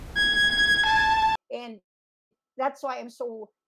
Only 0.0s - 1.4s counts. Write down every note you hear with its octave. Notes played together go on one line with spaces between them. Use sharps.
G#6
A5